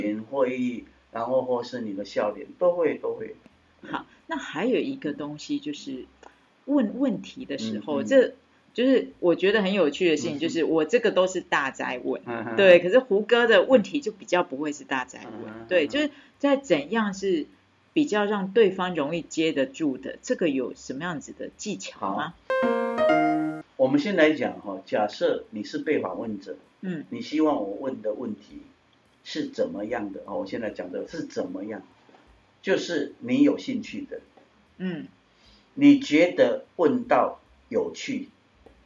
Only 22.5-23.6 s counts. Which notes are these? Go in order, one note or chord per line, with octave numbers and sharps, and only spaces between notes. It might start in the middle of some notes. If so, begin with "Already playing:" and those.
Already playing: C5
A#3
D#5
D#3 F5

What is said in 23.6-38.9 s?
我们先来讲哈，假设你是被访问者，嗯。你希望我问的问题是怎么样的？哦，我现在讲的是怎么样，就是你有兴趣的，嗯。你觉得问到有趣，